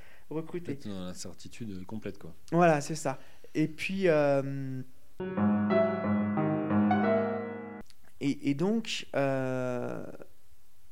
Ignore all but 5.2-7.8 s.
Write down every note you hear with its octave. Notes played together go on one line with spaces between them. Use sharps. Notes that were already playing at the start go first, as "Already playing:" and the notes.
Already playing: F#3
G#2
F#3 E5
G#2
D#3
G#2
F#5
A#3 E5